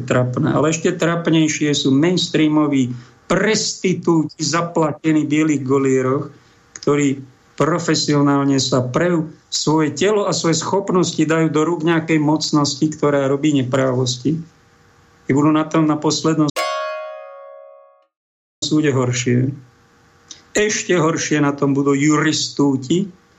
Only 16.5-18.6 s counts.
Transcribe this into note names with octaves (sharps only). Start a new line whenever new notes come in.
C#5 D#5 F5 F#5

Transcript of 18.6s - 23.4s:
súde horšie. Ešte horšie na tom budú juristúti,